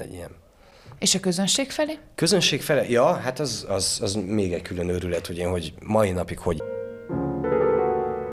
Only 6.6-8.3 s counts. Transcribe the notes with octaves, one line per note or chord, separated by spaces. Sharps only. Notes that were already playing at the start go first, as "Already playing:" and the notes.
Already playing: G#2 A#4 C5
D2 C#3 F3
A4 B4
G#4 A#4
G4 A4
F#4 G#4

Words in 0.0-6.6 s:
egy ilyen És a közönség felé? Közönség fele? Ja, hát az, az, az még egy külön őrület, hogy én hogy mai napig hogy